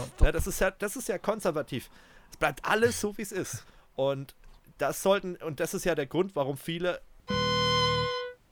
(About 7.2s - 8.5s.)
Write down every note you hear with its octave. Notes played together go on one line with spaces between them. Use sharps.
D#1 G3 B4 C6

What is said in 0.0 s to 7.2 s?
Ja, das ist ja, das ist ja konservativ. Es bleibt alles so, wie es ist. Und das sollten, und das ist ja der Grund, warum viele